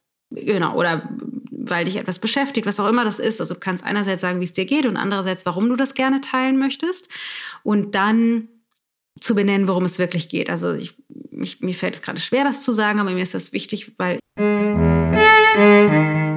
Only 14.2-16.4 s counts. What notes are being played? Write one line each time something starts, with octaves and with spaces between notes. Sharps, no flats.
G#3
E2
A4
G#3
D#3